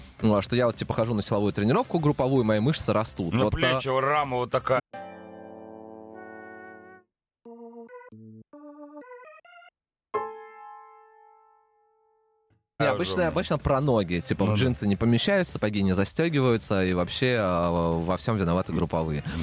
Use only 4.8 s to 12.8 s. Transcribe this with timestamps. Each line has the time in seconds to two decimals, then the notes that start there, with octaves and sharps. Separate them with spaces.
4.93 F#2 A2 C4 D5 G5
6.11 F#4
7.45 A#3
7.89 B4
8.12 A2
8.53 D4
9.01 B4
9.25 D#5
9.45 F5
10.14 A4 G#5 C6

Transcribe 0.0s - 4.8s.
э, что я вот типа хожу на силовую тренировку групповую, мои мышцы растут. На Вот, плечи, рама вот такая.